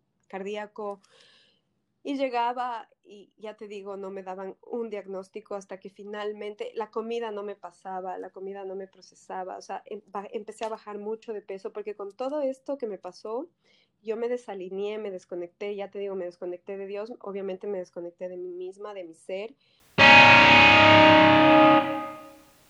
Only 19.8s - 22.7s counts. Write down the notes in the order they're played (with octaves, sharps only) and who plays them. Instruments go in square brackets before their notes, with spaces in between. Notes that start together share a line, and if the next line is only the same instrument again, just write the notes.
[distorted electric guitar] C#4 D#4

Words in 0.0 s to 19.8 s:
cardíaco. Y llegaba y ya te digo, no me daban un diagnóstico hasta que finalmente la comida no me pasaba, la comida no me procesaba, o sea, em, empecé a bajar mucho de peso porque con todo esto que me pasó, yo me desalineé, me desconecté, ya te digo, me desconecté de Dios, obviamente me desconecté de mí misma, de mi ser,